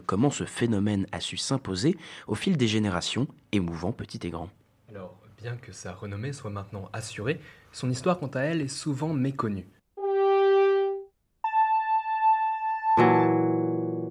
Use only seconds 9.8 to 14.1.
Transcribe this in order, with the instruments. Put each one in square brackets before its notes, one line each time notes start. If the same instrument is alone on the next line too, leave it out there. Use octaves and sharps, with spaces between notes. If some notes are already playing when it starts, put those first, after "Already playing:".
[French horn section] G4
[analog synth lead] A5
[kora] A#2 E3 F#3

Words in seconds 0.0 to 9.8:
Comment ce phénomène a su s'imposer au fil des générations, émouvant petit et grand? Alors, bien que sa renommée soit maintenant assurée, son histoire quant à elle est souvent méconnue.